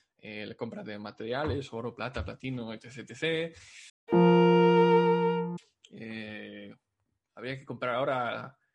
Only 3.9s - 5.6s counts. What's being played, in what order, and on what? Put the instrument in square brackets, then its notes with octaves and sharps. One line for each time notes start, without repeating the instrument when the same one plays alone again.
[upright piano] F3 [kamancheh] A#4